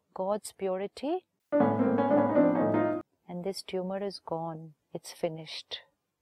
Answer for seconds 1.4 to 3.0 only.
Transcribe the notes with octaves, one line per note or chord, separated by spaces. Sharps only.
D4
A2 B3 C#4
A#3 C4
A2
B3 C#4
A2 D4
B3 C#4
D#4
F3 C4 D4
C#4 D#4
A2
D#4 F4